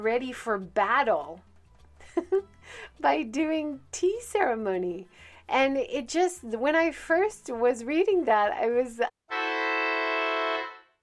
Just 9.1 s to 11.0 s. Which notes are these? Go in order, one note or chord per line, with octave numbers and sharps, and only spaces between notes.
E4 F#4 A4 C5 E5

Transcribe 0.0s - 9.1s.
ready for battle by doing tea ceremony. And it just when i first was reading that i was